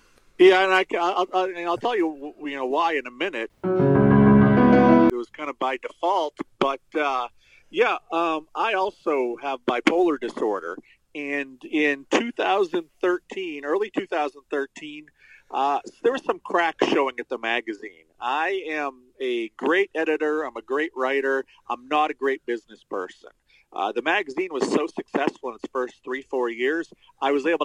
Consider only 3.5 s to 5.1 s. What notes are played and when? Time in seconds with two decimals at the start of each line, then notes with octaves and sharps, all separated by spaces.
3.64 F#3
3.79 C#3
3.95 C#2
4.11 C#2
4.26 C#2
4.41 C#2
4.57 B3
4.73 B3
4.88 E4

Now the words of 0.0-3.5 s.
Yeah, and I, I'll, I'll, tell you, you know, why in a minute.